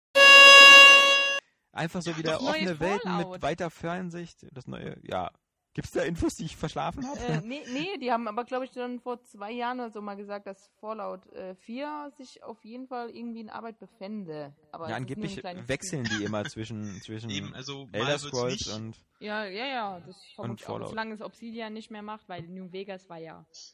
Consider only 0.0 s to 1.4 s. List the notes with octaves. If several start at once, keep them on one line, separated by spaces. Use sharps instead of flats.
C#5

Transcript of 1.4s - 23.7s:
Einfach so wieder offene Welten mit weiter Fernsicht. Das neue, ja. Gibt's da Infos, die ich verschlafen habe? Äh, nee, nee, die haben aber, glaube ich, schon vor zwei Jahren oder so mal gesagt, dass Fallout äh, 4 sich auf jeden Fall irgendwie in Arbeit befände. Aber ja, angeblich wechseln die immer zwischen, zwischen Eben, also Elder Scrolls und. Ja, ja, ja. Das ich auch, Fallout. solange es Obsidian nicht mehr macht, weil New Vegas war ja